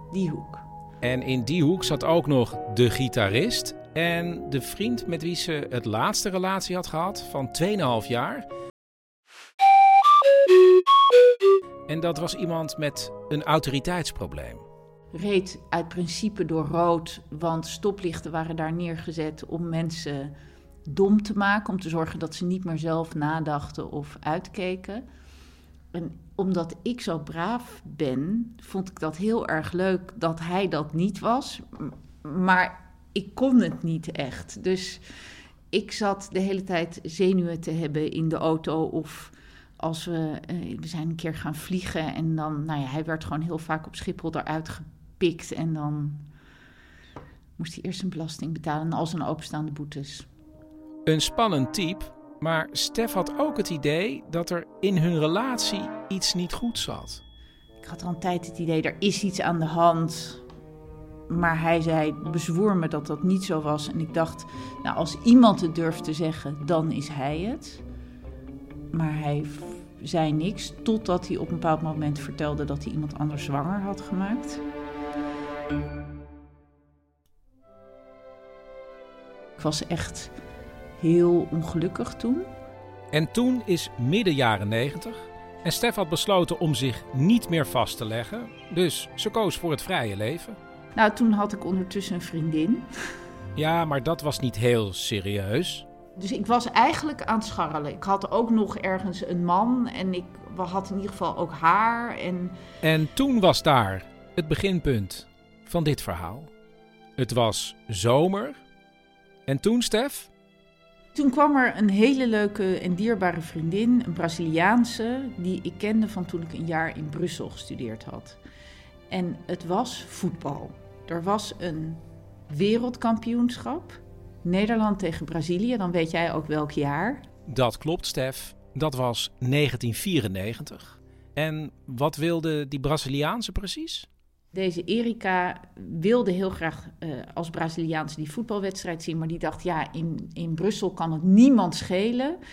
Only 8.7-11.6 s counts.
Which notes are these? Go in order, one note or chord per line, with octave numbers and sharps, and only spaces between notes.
G5
D6
C#5
F#4
C#6
B4
G4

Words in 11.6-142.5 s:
En dat was iemand met een autoriteitsprobleem. Reed uit principe door rood, want stoplichten waren daar neergezet om mensen dom te maken, om te zorgen dat ze niet meer zelf nadachten of uitkeken. En omdat ik zo braaf ben, vond ik dat heel erg leuk dat hij dat niet was. Maar ik kon het niet echt. Dus ik zat de hele tijd zenuwen te hebben in de auto of als we, uh, we zijn een keer gaan vliegen en dan, nou ja, hij werd gewoon heel vaak op Schiphol eruit gepikt en dan moest hij eerst een belasting betalen en al zijn openstaande boetes. Een spannend type, maar Stef had ook het idee dat er in hun relatie iets niet goed zat. Ik had al een tijd het idee, er is iets aan de hand. Maar hij zei, bezwoer me dat dat niet zo was. En ik dacht, nou als iemand het durft te zeggen, dan is hij het. Maar hij zei niks, totdat hij op een bepaald moment vertelde dat hij iemand anders zwanger had gemaakt. Ik was echt heel ongelukkig toen. En toen is midden jaren 90 en Stef had besloten om zich niet meer vast te leggen. Dus ze koos voor het vrije leven. Nou, toen had ik ondertussen een vriendin. Ja, maar dat was niet heel serieus. Dus ik was eigenlijk aan het scharrelen. Ik had ook nog ergens een man en ik had in ieder geval ook haar. En, en toen was daar het beginpunt van dit verhaal. Het was zomer. En toen, Stef? Toen kwam er een hele leuke en dierbare vriendin, een Braziliaanse, die ik kende van toen ik een jaar in Brussel gestudeerd had. En het was voetbal. Er was een wereldkampioenschap. Nederland tegen Brazilië, dan weet jij ook welk jaar. Dat klopt, Stef. Dat was 1994. En wat wilde die Braziliaanse precies? Deze Erika wilde heel graag uh, als Braziliaanse die voetbalwedstrijd zien, maar die dacht, ja, in, in Brussel kan het niemand schelen.